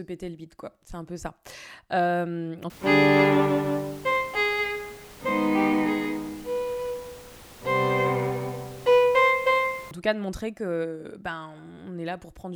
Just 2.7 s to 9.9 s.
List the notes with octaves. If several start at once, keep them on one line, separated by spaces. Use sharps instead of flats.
D3 G3 D4 G#4
C5
G#4
D#3 G#3 B3 D#4 C5
G4
G#4
B4
C3 G3 B3 C5
B4
C5
C5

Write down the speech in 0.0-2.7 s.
péter le bide, quoi. C'est un peu ça. en